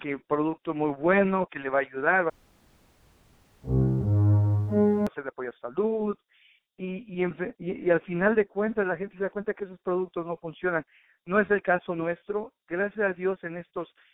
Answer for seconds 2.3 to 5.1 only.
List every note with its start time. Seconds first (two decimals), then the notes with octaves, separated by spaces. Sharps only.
3.65 C2
4.06 G#2
4.70 G#3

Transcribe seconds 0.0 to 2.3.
que producto muy bueno, que le va a ayudar, va